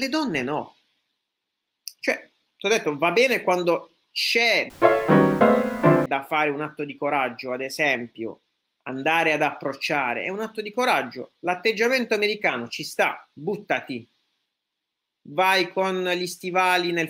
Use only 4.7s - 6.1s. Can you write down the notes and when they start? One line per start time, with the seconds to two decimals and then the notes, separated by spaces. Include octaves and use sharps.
4.82 F4 A4 C#5 E5 F5
5.08 D#3 F#3 G3 B3 C#4 F#4
5.41 G#3 A3 B3 C4 E5 F5
5.83 D3 E3 F3 C4 D4 E4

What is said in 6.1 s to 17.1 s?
da fare un atto di coraggio, ad esempio, andare ad approcciare, è un atto di coraggio. L'atteggiamento americano ci sta, buttati. Vai con gli stivali nel